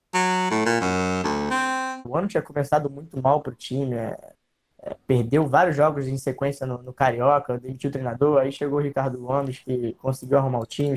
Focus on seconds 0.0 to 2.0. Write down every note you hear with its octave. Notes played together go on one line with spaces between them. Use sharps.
F#3
A2
A#2
F#2
D2
C4